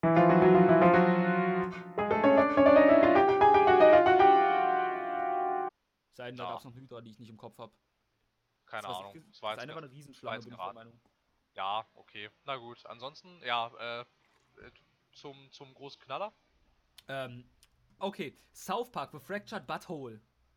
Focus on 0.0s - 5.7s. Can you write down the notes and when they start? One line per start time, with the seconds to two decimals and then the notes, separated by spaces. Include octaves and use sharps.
0.03 E3 E4
0.16 F3 F4
0.29 F#3 F#4
0.42 F#3 F#4
0.55 F3 F4
0.69 E3 E4
0.81 F3 F4
0.94 F#3 F#4
1.98 G#3 G#4
2.11 A3 A4
2.24 C#4 C#5
2.37 D4 D5
2.57 C#4 C#5
2.66 D4 D5
2.76 D#4 D#5
2.89 E4 E5
3.03 F4 F5
3.15 G4 G5
3.28 G4 G5
3.41 G#4 G#5
3.54 G4 G5
3.67 F#4 F#5
3.80 D#4 D#5
3.93 F4 F5
4.06 F#4 F#5
4.19 G4 G5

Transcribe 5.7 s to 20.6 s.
Sei denn, da Ja. gab es noch eine Hydra, die ich nicht im Kopf habe. Keine das, Ahnung. Das, Das war das eine war eine Riesenschlange, bin ich der Meinung. Ja, okay. Na gut. Ansonsten, ja, äh, äh, zum, zum großen Knaller. Ähm, okay, South Park, The Fractured Butthole.